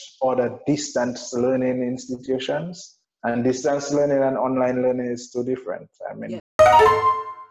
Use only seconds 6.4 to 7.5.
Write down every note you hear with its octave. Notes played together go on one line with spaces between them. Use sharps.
D#5
F#5
A#5
A4
C6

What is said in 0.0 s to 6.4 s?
other distance learning institutions and distance learning and online learning is too different. I mean, Yes.